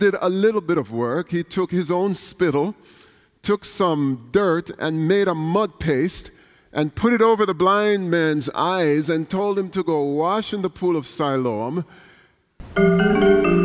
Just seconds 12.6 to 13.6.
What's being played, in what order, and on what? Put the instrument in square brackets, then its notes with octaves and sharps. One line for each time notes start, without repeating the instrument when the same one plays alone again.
[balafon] F3 G3 G4
G#3 G#4
A#3 D4
G3 G4
F3 F4